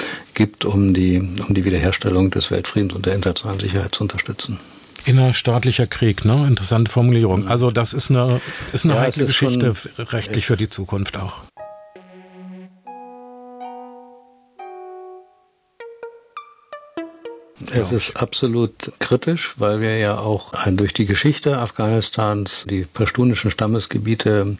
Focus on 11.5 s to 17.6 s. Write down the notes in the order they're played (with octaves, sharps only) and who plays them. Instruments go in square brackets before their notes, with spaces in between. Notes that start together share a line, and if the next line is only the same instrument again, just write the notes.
[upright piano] D#5 G#5
[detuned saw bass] F#3
[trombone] B3 [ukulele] G#5
[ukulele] F#5 G5 A#5
[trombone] F#4 [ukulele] G#4 D#5 G5
[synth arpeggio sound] A#4
A#4
D6
D5
E4
A#4